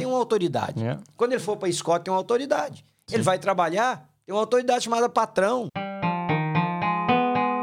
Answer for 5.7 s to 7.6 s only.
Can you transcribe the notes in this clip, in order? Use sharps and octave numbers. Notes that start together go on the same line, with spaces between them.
G3
F3
D#3
F3
G#3
B3
G#3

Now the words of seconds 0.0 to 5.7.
tem uma autoridade. Yeah. Quando ele for para escola, tem uma autoridade. Sim. Ele vai trabalhar, tem uma autoridade chamada patrão.